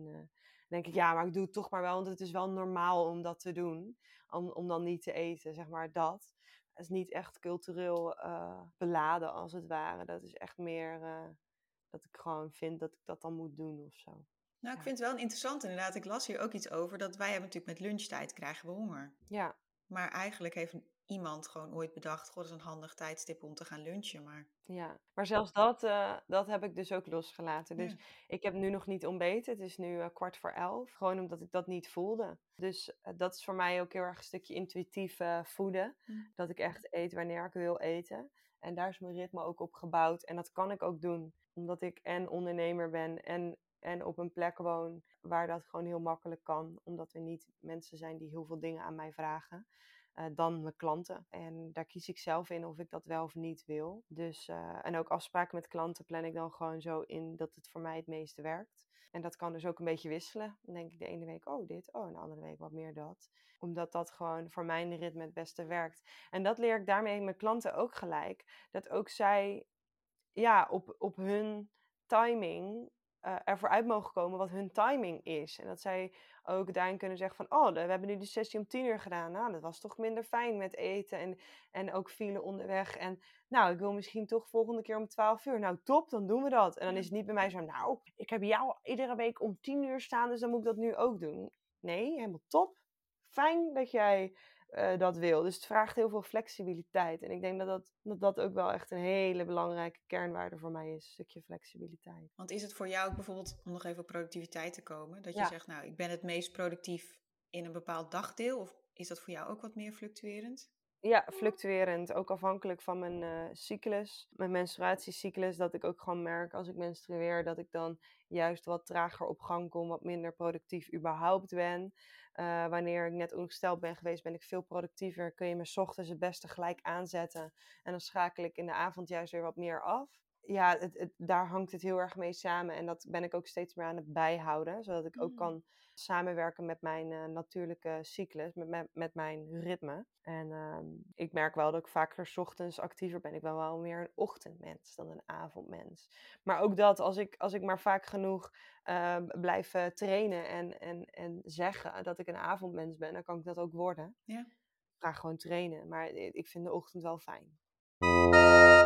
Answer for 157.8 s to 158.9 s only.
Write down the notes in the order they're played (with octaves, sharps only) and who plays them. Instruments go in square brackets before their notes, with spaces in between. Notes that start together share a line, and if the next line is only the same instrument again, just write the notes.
[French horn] F2 [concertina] B5 D#6
[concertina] D#5 A#5 F6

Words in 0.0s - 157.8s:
dan denk ik, ja, maar ik doe het toch maar wel, want het is wel normaal om dat te doen. Om, om dan niet te eten, zeg maar dat. Het is niet echt cultureel beladen, als het ware. Dat is echt meer dat ik gewoon vind dat ik dat dan moet doen of zo. Nou, ik vind het wel interessant inderdaad. Ik las hier ook iets over dat wij hebben natuurlijk met lunchtijd krijgen we honger. Ja. Maar eigenlijk heeft iemand gewoon ooit bedacht, god, dat is een handig tijdstip om te gaan lunchen. Maar... Ja, maar zelfs dat, uh, dat heb ik dus ook losgelaten. Dus ik heb nu nog niet ontbeten. Het is nu uh, kwart voor elf. Gewoon omdat ik dat niet voelde. Dus uh, dat is voor mij ook heel erg een stukje intuïtief voeden. Mm. Dat ik echt eet wanneer ik wil eten. En daar is mijn ritme ook op gebouwd. En dat kan ik ook doen omdat ik en ondernemer ben en, en op een plek woon waar dat gewoon heel makkelijk kan. Omdat er niet mensen zijn die heel veel dingen aan mij vragen. Uh, dan mijn klanten. En daar kies ik zelf in of ik dat wel of niet wil. Dus, uh, en ook afspraken met klanten plan ik dan gewoon zo in dat het voor mij het meeste werkt. En dat kan dus ook een beetje wisselen. Dan denk ik de ene week, oh dit, oh de andere week wat meer dat. Omdat dat gewoon voor mijn ritme het beste werkt. En dat leer ik daarmee mijn klanten ook gelijk. Dat ook zij ja, op, op hun timing uh, ervoor uit mogen komen wat hun timing is. En dat zij ook daarin kunnen zeggen van... oh, we hebben nu de sessie om tien uur gedaan. Nou, dat was toch minder fijn met eten en, en ook file onderweg. En nou, ik wil misschien toch volgende keer om twaalf uur. Nou, top, dan doen we dat. En dan is het niet bij mij zo... nou, ik heb jou iedere week om tien uur staan... dus dan moet ik dat nu ook doen. Nee, helemaal top. Fijn dat jij uh, dat wil. Dus het vraagt heel veel flexibiliteit. En ik denk dat dat, dat dat ook wel echt een hele belangrijke kernwaarde voor mij is. Een stukje flexibiliteit. Want is het voor jou ook bijvoorbeeld, om nog even op productiviteit te komen, dat je zegt, nou, ik ben het meest productief in een bepaald dagdeel? Of is dat voor jou ook wat meer fluctuerend? Ja, fluctuerend. Ook afhankelijk van mijn uh, cyclus, mijn menstruatiecyclus. Dat ik ook gewoon merk als ik menstrueer dat ik dan juist wat trager op gang kom, wat minder productief überhaupt ben. Uh, wanneer ik net ongesteld ben geweest, ben ik veel productiever. Kun je me ochtends het beste gelijk aanzetten. En dan schakel ik in de avond juist weer wat meer af ja, het, het, daar hangt het heel erg mee samen. En dat ben ik ook steeds meer aan het bijhouden. Zodat ik ook mm. kan samenwerken met mijn uh, natuurlijke cyclus, met, met, met mijn ritme. En uh, ik merk wel dat ik vaker s ochtends actiever ben. Ik ben wel meer een ochtendmens dan een avondmens. Maar ook dat, als ik, als ik maar vaak genoeg uh, blijf trainen en, en, en zeggen dat ik een avondmens ben, dan kan ik dat ook worden. Ja. Ik ga gewoon trainen. Maar ik vind de ochtend wel fijn.